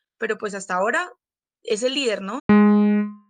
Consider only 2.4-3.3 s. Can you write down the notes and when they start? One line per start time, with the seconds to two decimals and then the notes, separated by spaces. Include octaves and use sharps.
2.49 G#3